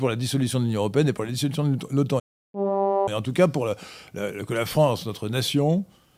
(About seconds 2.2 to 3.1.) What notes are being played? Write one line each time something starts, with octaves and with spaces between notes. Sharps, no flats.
G3